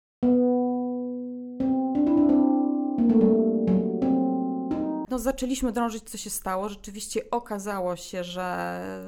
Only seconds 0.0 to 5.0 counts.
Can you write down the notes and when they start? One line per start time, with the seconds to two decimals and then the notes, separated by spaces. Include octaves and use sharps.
0.23 B3
1.60 C4
1.95 D4
2.07 E4
2.17 D4
2.29 C4
2.98 A#3
3.09 A3
3.21 G3
3.68 F#3
4.02 C4
4.71 D#4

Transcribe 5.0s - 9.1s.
No, zaczęliśmy drążyć, co się stało. Rzeczywiście okazało się, że